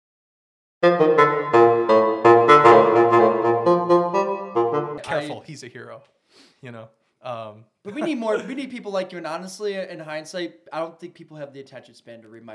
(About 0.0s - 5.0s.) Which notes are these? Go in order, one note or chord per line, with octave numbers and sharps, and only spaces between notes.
F3
D#3
D3
A#2
A2
A#2
D3
A#2
A2
A#2
A#2
A2
A#2
F3
F3
G3
A#2
D3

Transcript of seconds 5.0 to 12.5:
I- careful, I- he's a hero. You know. Um, But we need more. We need people like you. And honestly, in hindsight, I don't think people have the attention span to read my